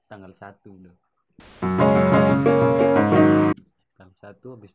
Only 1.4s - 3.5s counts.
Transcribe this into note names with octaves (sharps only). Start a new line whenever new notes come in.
F#2
C#3 G#3 C#4
F#2
C#3 G#3 C#4
C#3
A#3 C#4
C#3
A#3 C#4
G#2
D#3 F#3 D#4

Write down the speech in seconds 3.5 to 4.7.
tanggal satu habis